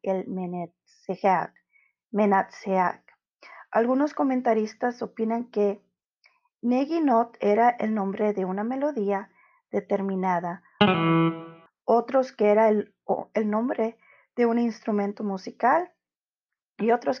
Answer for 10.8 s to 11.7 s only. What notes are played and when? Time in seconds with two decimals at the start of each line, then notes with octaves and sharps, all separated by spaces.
10.81 G#3
10.87 F#3
10.94 E3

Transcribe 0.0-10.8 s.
el Menatseach. Algunos comentaristas opinan que Neginot era el nombre de una melodía determinada,